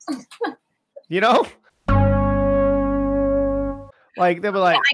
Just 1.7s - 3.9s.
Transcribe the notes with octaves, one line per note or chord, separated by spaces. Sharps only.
G1 C#4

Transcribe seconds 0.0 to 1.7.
you know?